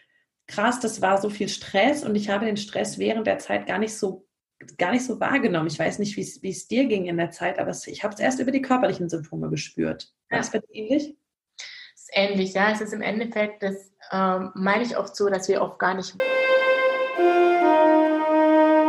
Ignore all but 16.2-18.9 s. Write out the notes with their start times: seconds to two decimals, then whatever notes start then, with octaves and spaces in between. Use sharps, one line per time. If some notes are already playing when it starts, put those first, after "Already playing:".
Already playing: C5
17.18 F4
17.65 D#4
18.11 D#4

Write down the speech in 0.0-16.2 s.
krass, das war so viel Stress und ich habe den Stress während der Zeit gar nicht so gar nicht so wahrgenommen. Ich weiß nicht, wie es dir ging in der Zeit, aber ich habe es erst über die körperlichen Symptome gespürt. War es bei dir ähnlich? ähnlich, ja. Es ist im Endeffekt, das ähm, meine ich oft so, dass wir oft gar nicht